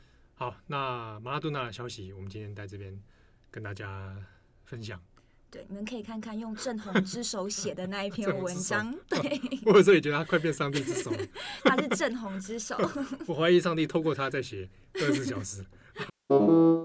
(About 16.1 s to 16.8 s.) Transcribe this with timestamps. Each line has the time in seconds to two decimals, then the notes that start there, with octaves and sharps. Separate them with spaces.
16.30 C#3
16.39 G#2
16.47 E3